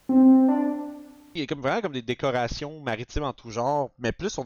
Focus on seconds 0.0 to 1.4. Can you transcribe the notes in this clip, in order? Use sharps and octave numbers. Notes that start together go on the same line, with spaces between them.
C4
D4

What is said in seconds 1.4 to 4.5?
Il y a comme vraiment comme des décorations maritimes en tout genre, mais plus on